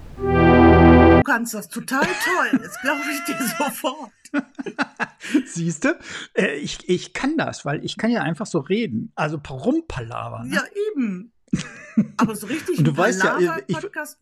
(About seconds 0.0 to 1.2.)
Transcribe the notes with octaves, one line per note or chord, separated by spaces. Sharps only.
E2 B2 G4